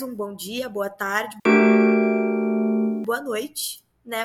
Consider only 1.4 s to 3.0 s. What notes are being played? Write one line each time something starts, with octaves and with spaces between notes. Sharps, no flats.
A3 D4 F#4 G4 A#4 D7